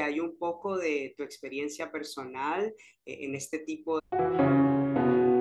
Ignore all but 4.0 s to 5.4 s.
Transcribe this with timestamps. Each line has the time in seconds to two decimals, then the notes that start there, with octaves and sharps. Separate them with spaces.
4.12 F#4
4.19 E3 E4
4.39 C#3 C#4
4.96 B2 B3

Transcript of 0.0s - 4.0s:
hay un poco de tu experiencia personal eh, en este tipo